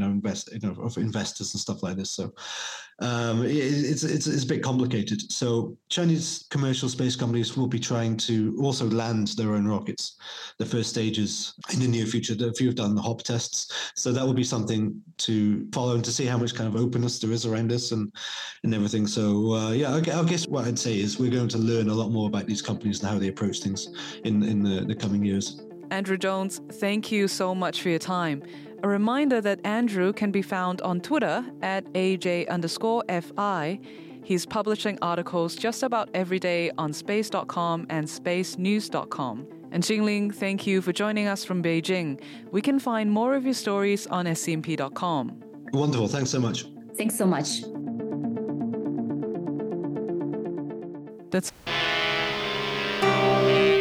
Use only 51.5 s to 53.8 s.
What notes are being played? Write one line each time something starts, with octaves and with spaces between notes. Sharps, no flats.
E3 G#3 F4
G2
C2 G4
D#3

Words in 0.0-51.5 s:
know, invest, you know, of investors and stuff like this. So um, it, it's, it's it's a bit complicated. So Chinese commercial space companies will be trying to also land their own rockets. The first stages in the near future. A few have done the hop tests, so that will be something to follow and to see how much kind of openness there is around this and and everything. So uh, yeah, I, I guess what I'd say is we're going to learn a lot more about these companies and how they approach things in in the, the coming years. Andrew Jones, thank you so much for your time. A reminder that Andrew can be found on Twitter at AJ underscore FI. He's publishing articles just about every day on space.com and spacenews.com. And Xin Ling, thank you for joining us from Beijing. We can find more of your stories on scmp.com. Wonderful. Thanks so much. Thanks so much. That's